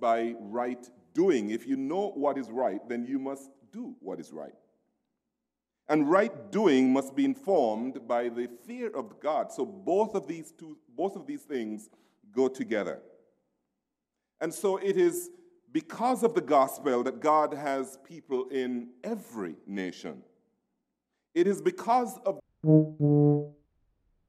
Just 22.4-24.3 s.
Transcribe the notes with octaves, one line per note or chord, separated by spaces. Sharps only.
D#3
D3